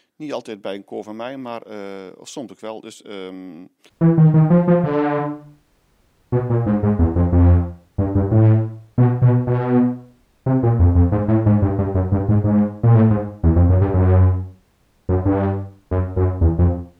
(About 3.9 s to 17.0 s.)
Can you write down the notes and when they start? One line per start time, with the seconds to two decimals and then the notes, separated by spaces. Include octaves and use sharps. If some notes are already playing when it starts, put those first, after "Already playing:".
4.01 E3
4.18 D#3
4.34 D#3
4.50 F3
4.68 F3
4.83 D3
6.32 B2
6.50 A#2
6.66 G#2
6.83 G#2
6.99 E2
7.16 F2
7.32 F2
7.98 G2
8.15 G2
8.31 A2
8.98 B2
9.22 B2
9.47 B2
10.46 C3
10.63 A#2
10.79 F2
10.95 F2
11.12 G#2
11.28 A2
11.46 G#2
11.62 G2
11.78 G2
11.95 F#2
12.12 G2
12.29 G#2
12.44 G#2
12.83 A#2
12.95 A2
13.10 G#2
13.43 E2
13.56 F2
13.69 F#2
13.81 G2
13.94 F#2
15.09 F#2
15.25 G2
15.91 F#2
16.16 F#2
16.41 E2
16.59 F2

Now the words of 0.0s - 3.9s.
Niet altijd bij een koor van mij, maar uh, of soms ook wel. Dus um,